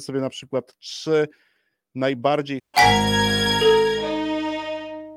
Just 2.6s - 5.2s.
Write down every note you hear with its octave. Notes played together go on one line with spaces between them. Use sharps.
G#1 A#4 F#5 G#5 G#6 B6
A4
D#4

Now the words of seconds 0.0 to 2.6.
sobie na przykład trzy najbardziej